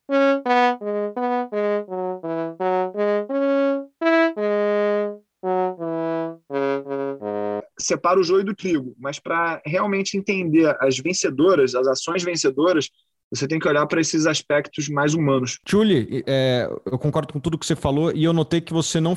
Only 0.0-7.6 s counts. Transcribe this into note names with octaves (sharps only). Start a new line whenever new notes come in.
C#4
B3
G#3
B3
G#3
F#3
E3
F#3
G#3
C#4
E4
G#3
F#3
E3
C#3
C#3
G#2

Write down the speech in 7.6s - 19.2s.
separa o joio do trigo, mas para realmente entender as vencedoras, as ações vencedoras, você tem que olhar para esses aspectos mais humanos. Julie, é, eu concordo com tudo que você falou e eu notei que você não